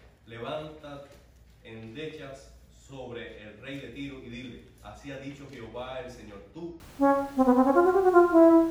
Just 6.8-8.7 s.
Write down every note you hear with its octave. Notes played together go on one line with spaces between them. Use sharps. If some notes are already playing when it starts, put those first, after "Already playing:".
C#4
C4
B3
C4
C#4
F4
F#4
G4
F#4
F4
E4